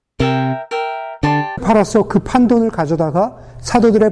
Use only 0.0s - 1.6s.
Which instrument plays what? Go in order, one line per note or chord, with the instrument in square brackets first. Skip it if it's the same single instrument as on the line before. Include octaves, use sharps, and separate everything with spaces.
[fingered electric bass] C3 [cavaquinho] A#4 E5 G5
[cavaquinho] A#4 E5 G5
[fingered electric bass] D3 [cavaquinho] G4 D5 A5 C6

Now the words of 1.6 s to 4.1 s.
팔아서 그 판돈을 가져다가 사도들의